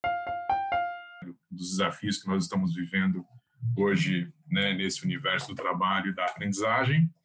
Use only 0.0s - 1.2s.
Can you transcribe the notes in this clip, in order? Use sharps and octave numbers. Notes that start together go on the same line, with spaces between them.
F5
F5
G5
F5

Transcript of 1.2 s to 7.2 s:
do, dos desafios que nós estamos vivendo hoje né, nesse universo do trabalho e da aprendizagem.